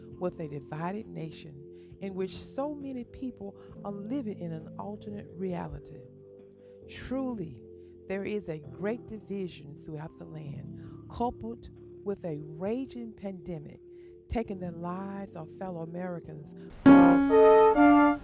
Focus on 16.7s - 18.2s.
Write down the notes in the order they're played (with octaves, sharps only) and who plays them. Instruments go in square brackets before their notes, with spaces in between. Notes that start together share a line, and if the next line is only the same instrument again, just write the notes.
[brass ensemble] D#2 F3 G3 [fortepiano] C#4
[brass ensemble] A4 D#5
D4 D5 F5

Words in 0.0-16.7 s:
with a divided nation in which so many people are living in an alternate reality. Truly, there is a great division throughout the land, coupled with a raging pandemic taking the lives of fellow Americans